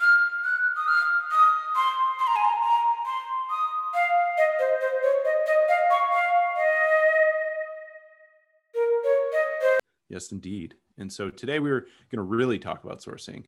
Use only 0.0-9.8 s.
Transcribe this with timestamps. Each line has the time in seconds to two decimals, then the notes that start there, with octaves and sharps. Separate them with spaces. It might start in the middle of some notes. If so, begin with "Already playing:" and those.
0.01 F6
0.44 F#6
0.77 D#6
0.88 F6
1.31 D#6
1.76 C6
2.19 C6
2.27 A#5
2.36 G#5
2.45 A#5
2.63 A#5
3.06 C6
3.50 D#6
3.94 F5
4.38 D#5
4.59 C5
4.81 C5
5.03 C#5
5.25 D#5
5.46 D#5
5.69 F5
5.91 C#6
6.13 F5
6.57 D#5
8.75 A#4
9.04 C#5
9.33 D#5
9.62 C5